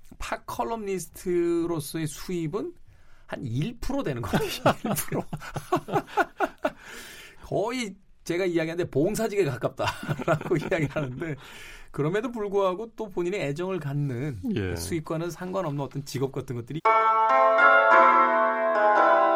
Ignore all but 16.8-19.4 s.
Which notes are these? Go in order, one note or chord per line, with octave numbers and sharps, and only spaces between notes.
A3 A4 C#6
C4
C#5 E5 F5
B3 E4 F#4 C5
G#3
G3 E4 B4 F#5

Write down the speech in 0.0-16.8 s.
팝 칼럼니스트로서의 수입은 한1% 되는 것 같아요. 1%. 거의 제가 이야기하는데 봉사직에 가깝다라고 이야기하는데 그럼에도 불구하고 또 본인의 애정을 갖는 예. 수입과는 상관없는 어떤 직업 같은 것들이